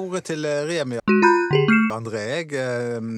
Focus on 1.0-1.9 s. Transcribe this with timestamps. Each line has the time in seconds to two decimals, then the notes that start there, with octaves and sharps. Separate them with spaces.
1.08 G#3 F#4 D#7
1.22 F4 A#5 B5 F#6 G6
1.51 D3 G4 G#4
1.68 A3 F6 C7 C#7 E7